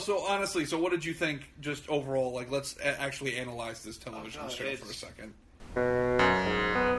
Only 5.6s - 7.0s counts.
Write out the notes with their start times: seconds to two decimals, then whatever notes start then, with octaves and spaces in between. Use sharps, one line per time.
5.76 B2
6.19 F#2
6.46 G#2
6.75 B3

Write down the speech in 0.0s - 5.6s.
So honestly, so what did you think? Just overall, like let's a- actually analyze this television Oh, no, show for a second.